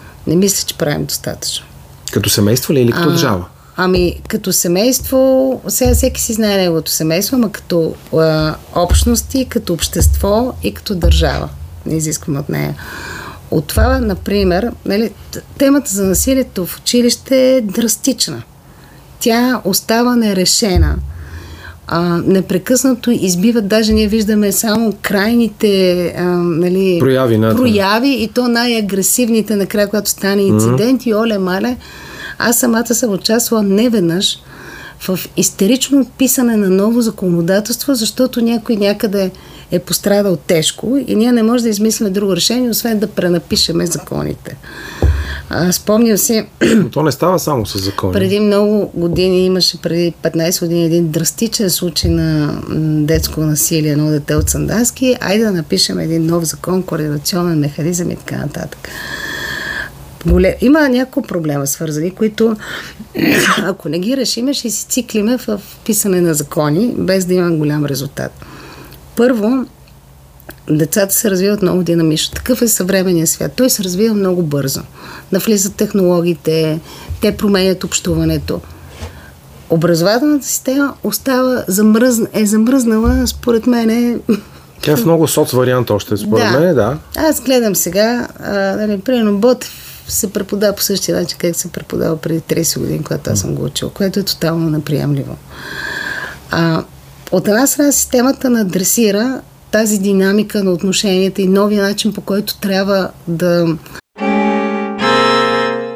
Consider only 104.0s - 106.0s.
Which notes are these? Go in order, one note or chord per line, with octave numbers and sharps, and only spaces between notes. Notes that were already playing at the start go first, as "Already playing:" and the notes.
G#3 A3 C#4 G4
C3 A#3 G#4 C5 E6 A6